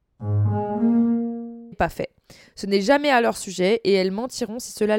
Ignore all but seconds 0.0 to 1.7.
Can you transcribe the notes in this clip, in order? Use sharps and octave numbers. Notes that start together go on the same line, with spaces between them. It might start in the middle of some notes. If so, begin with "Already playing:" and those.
G#2
G#3
A#3